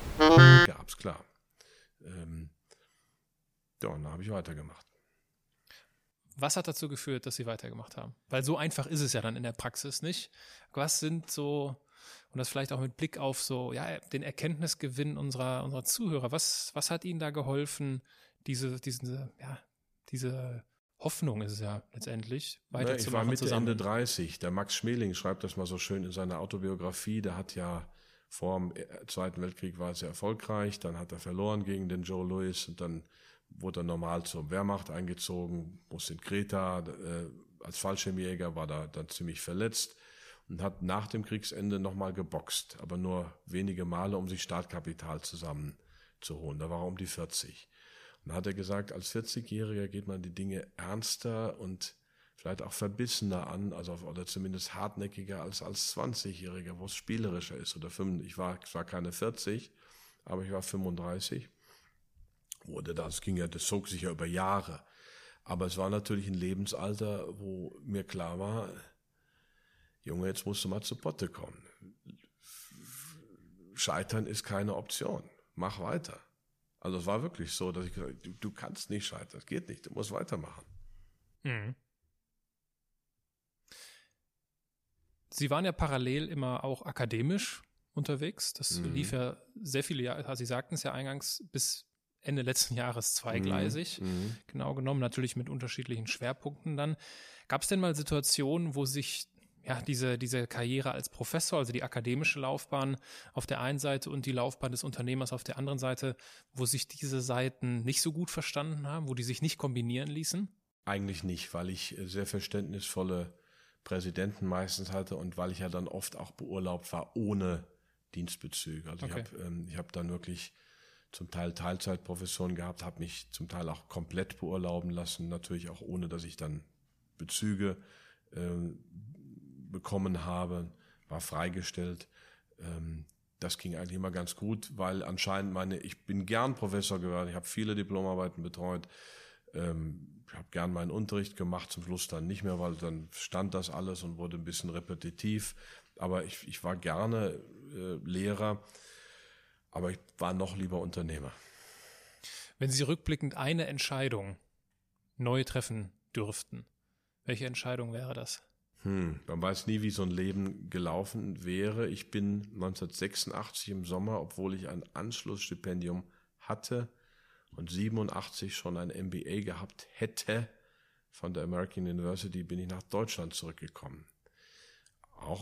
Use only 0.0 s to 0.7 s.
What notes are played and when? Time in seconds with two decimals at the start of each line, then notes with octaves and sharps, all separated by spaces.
0.21 D#3
0.29 E3
0.37 C3 F3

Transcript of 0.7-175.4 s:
gab's klar. Ähm, ja, und dann habe ich weitergemacht. Was hat dazu geführt, dass Sie weitergemacht haben? Weil so einfach ist es ja dann in der Praxis nicht. Was sind so, und das vielleicht auch mit Blick auf so, ja, den Erkenntnisgewinn unserer, unserer Zuhörer, was, was hat Ihnen da geholfen, diese, diese, ja, diese Hoffnung ist es ja letztendlich, weiterzumachen Ich war Mitte zusammen. Ende 30. Der Max Schmeling schreibt das mal so schön in seiner Autobiografie. Der hat ja vor dem Zweiten Weltkrieg war sehr erfolgreich, dann hat er verloren gegen den Joe Louis und dann wurde er normal zur Wehrmacht eingezogen, musste in Kreta äh, als Fallschirmjäger, war da dann ziemlich verletzt und hat nach dem Kriegsende nochmal geboxt, aber nur wenige Male, um sich Startkapital zusammenzuholen. Da war er um die 40. Und hat er gesagt, als 40-Jähriger geht man die Dinge ernster und vielleicht auch verbissener an, also oder zumindest hartnäckiger als als 20-Jähriger, wo es spielerischer ist oder 5. Ich war ich war keine 40, aber ich war 35. Oder das ging ja, das zog sich ja über Jahre. Aber es war natürlich ein Lebensalter, wo mir klar war, Junge, jetzt musst du mal zu Potte kommen. Scheitern ist keine Option. Mach weiter. Also es war wirklich so, dass ich gesagt habe, du, du kannst nicht scheitern, das geht nicht, du musst weitermachen. Mhm. Sie waren ja parallel immer auch akademisch unterwegs. Das mhm. lief ja sehr viele Jahre, also Sie sagten es ja eingangs, bis Ende letzten Jahres zweigleisig, mhm. mhm. genau genommen, natürlich mit unterschiedlichen Schwerpunkten dann. Gab es denn mal Situationen, wo sich ja, diese, diese Karriere als Professor, also die akademische Laufbahn auf der einen Seite und die Laufbahn des Unternehmers auf der anderen Seite, wo sich diese Seiten nicht so gut verstanden haben, wo die sich nicht kombinieren ließen? Eigentlich nicht, weil ich sehr verständnisvolle Präsidenten meistens hatte und weil ich ja dann oft auch beurlaubt war ohne Dienstbezüge. Also okay. ich habe ähm, ich hab dann wirklich zum Teil Teilzeitprofessoren gehabt, habe mich zum Teil auch komplett beurlauben lassen, natürlich auch ohne, dass ich dann Bezüge äh, bekommen habe, war freigestellt. Ähm, das ging eigentlich immer ganz gut, weil anscheinend meine, ich bin gern Professor geworden, ich habe viele Diplomarbeiten betreut, ähm, ich habe gern meinen Unterricht gemacht, zum Schluss dann nicht mehr, weil dann stand das alles und wurde ein bisschen repetitiv. Aber ich, ich war gerne äh, Lehrer, aber ich war noch lieber Unternehmer. Wenn Sie rückblickend eine Entscheidung neu treffen dürften, welche Entscheidung wäre das? Hm, man weiß nie, wie so ein Leben gelaufen wäre. Ich bin 1986 im Sommer, obwohl ich ein Anschlussstipendium hatte und 87 schon ein MBA gehabt hätte, von der American University bin ich nach Deutschland zurückgekommen. Auch